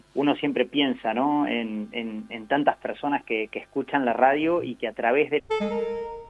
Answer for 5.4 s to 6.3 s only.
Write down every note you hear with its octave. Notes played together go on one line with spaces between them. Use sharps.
A4
G#3
A#4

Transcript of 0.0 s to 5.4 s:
uno siempre piensa ¿no? en, en, en tantas personas que, que escuchan la radio y que a través de